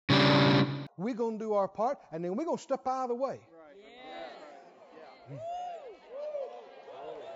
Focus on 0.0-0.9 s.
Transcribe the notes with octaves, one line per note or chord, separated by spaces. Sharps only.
C#3 G3 D4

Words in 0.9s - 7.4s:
We're going to do our part and then we're going to step out of the way.